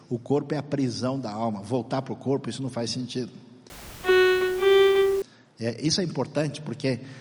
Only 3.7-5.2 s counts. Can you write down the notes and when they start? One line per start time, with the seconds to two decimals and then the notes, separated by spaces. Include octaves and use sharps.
4.05 F#4
4.59 G4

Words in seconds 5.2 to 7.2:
É, isso é importante porque